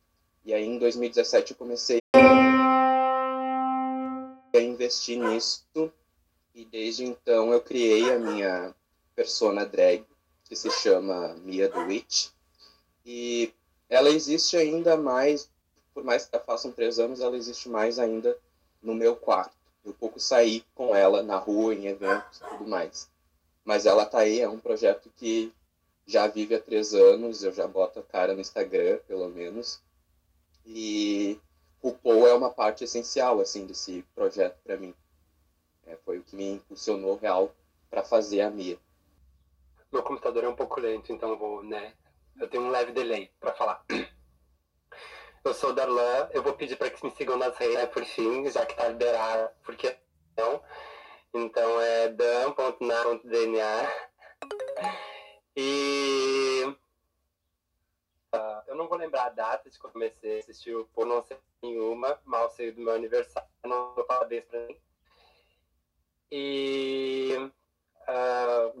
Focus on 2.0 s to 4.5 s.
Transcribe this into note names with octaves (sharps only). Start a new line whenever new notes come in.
C4 D7